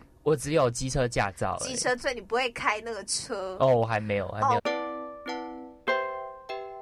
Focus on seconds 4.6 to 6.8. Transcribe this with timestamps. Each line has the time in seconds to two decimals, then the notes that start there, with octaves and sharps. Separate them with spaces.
4.65 C4 E4 B4 D5 F#5 A5
5.26 C4 E4 B4 F#5 A5
5.87 G4 B4 C5 E5 G5
6.49 G4 B4 E5 G5